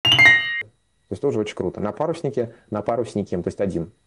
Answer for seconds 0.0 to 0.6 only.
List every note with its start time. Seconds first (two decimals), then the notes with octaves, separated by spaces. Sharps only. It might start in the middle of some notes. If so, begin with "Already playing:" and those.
0.05 F7
0.12 F#7
0.19 C7
0.25 A#6